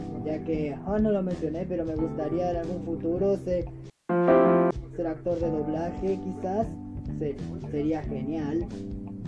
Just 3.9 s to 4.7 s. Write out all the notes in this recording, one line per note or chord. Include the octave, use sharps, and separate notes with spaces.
F3
C4 E4 G4
F3